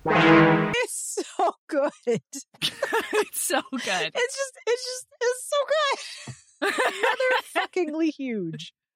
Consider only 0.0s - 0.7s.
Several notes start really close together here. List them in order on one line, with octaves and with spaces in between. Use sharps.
D#3 G#3 E3